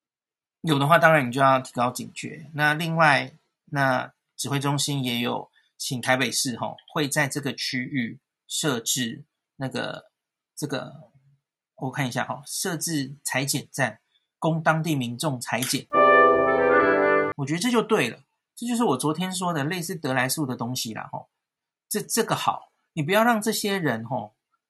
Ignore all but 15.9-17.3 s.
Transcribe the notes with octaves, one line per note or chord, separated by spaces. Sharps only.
E2 C3 E3 D5
E2 C3 E3
A4
G4
F4
D4
G2 D3 E4
D4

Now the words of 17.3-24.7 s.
我觉得这就对了。这就是我昨天说的类似得来速的东西啦，吼，这这个好，你不要让这些人吼，